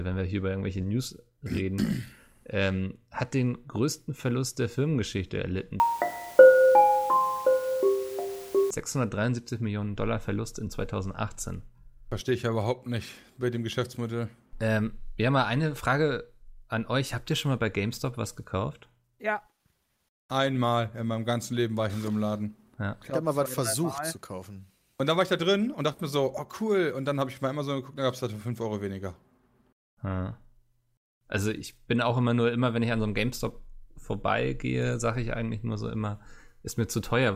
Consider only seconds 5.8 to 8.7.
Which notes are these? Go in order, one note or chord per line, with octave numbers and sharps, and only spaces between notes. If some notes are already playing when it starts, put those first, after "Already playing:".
Already playing: A#5
F5
C5
G#5
C6
C5
G4
F5
G4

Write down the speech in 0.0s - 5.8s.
wenn wir hier über irgendwelche News reden, ähm, hat den größten Verlust der Firmengeschichte erlitten.